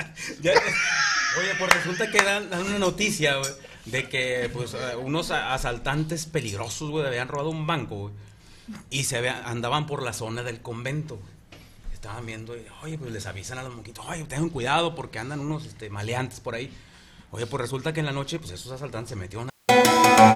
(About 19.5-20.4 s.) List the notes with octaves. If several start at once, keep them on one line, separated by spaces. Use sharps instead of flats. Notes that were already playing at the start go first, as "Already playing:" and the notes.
B3
E4
B3
A2